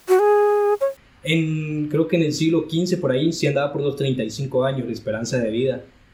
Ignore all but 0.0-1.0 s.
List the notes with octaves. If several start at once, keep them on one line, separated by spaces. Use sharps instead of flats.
F#4
G#4
C#5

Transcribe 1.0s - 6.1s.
En, creo que en el siglo XV por ahí sí andaba por los 35 años de esperanza de vida,